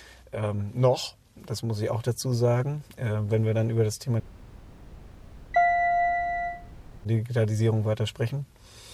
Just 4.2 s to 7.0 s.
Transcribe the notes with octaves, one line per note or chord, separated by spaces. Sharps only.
F5 B6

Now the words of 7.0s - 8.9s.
Digitalisierung weiter sprechen.